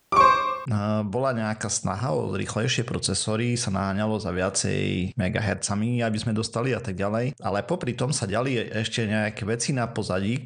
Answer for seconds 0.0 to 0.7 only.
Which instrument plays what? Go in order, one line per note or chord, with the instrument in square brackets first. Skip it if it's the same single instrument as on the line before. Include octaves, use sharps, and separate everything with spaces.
[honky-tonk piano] D6
C#6
C5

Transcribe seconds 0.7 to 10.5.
a, bola nejaká snaha o rýchlejšie procesory, sa naháňalo za viacej megahertzami, aby sme dostali a tak ďalej. Ale popri tom sa ďali ešte nejaké veci na pozadí,